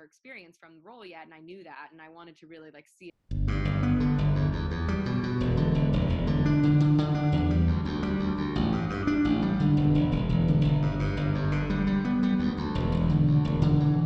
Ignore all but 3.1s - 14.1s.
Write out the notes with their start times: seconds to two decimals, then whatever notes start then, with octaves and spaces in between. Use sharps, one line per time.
3.31 G1
3.48 G2
3.65 G1
3.83 B3
4.00 D3
4.18 G1
4.35 E2
4.53 E2
4.71 E2
4.88 G3
5.06 B2
5.23 B2
5.40 E1
5.57 D3
5.75 E1
5.93 E1
6.10 E1
6.27 D3
6.46 D4
6.63 D3
6.80 D3
6.98 D3
7.15 D4
7.32 E2
7.50 G3
7.67 D2
7.85 D2
8.03 G3
8.20 D2
8.37 D2
8.56 A1
8.72 G2
8.90 G2
9.07 D4
9.25 A1
9.42 G3
9.60 D3
9.77 E1
9.95 E1
10.12 E1
10.29 E1
10.48 D3
10.65 G1
10.82 G2
11.00 G2
11.17 G1
11.35 G2
11.52 D3
11.70 G3
11.87 G3
12.05 B3
12.23 G3
12.39 D2
12.57 D2
12.75 E1
12.92 E1
13.09 D3
13.28 D2
13.45 E1
13.62 D3
13.80 E3